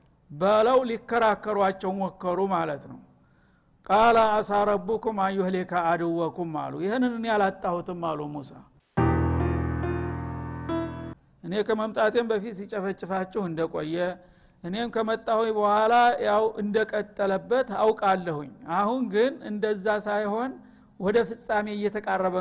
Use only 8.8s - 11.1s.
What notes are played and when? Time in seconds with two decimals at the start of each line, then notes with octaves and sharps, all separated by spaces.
8.97 E1 E2 E3 G4
9.40 F4
9.83 F4
10.69 E4